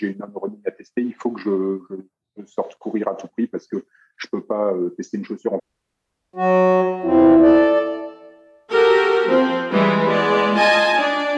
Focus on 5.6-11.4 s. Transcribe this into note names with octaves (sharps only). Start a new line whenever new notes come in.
F#3 F#4
E2 F3 C4 E4
A4 D5
F#4 G4 A4 A#4
F3 C4
E3 G3 G#3 B4
G#3 B3 D5
F4 D#5 G#5 A5
D4 D5